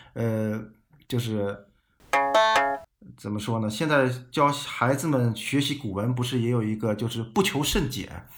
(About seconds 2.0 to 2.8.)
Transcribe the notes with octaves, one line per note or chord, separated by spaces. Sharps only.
C#3
A3
C#3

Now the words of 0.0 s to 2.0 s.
呃，就是